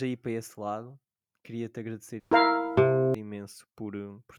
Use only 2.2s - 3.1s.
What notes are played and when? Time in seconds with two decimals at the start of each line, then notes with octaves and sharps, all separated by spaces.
2.31 E4 A#4 F5
2.77 C3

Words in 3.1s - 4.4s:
imenso por, por